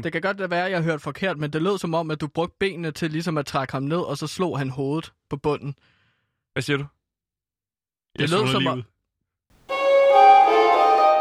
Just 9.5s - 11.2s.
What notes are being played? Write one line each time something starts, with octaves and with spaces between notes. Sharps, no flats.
C#5
G#4 G5
F4 A4
D#5 G5